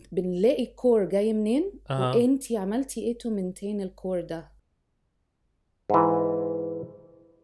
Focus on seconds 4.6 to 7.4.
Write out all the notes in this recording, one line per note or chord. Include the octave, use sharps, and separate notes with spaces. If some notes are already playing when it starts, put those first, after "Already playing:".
G#2 E3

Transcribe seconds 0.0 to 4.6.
بنلاقي ال core جاي منين؟ أها. وانتي عملتي إيه to maintain ال core ده؟